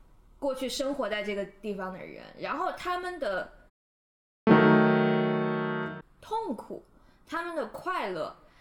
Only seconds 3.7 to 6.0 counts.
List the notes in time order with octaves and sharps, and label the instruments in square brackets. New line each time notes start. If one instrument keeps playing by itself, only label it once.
[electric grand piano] D#3 F#3 A3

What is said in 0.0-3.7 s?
过去生活在这个地方的人，然后他们的